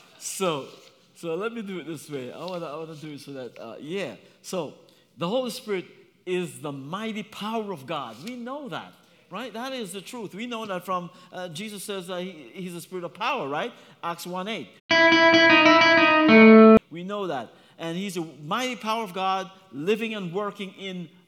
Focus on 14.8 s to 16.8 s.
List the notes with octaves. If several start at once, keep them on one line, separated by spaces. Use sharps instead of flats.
E4
E4
E4
D#4
E4
E4
D#4
A3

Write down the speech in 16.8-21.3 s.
We know that. And He's a mighty power of God living and working in